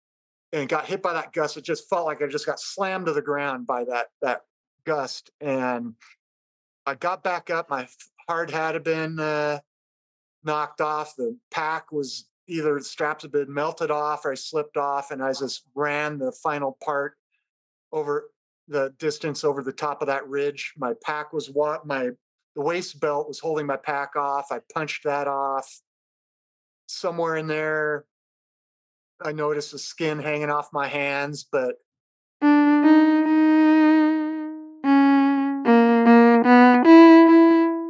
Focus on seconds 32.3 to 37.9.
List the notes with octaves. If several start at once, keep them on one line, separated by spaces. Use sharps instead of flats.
D4
D#4
D#4
C#4
A#3
A#3
B3
E4
E4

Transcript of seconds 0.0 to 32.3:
and got hit by that gust. It just felt like I just got slammed to the ground by that that gust. And I got back up. My hard hat had been uh, knocked off. The pack was either the straps had been melted off or I slipped off, and I just ran the final part over the distance over the top of that ridge. My pack was what my the waist belt was holding my pack off. I punched that off somewhere in there, I noticed the skin hanging off my hands, but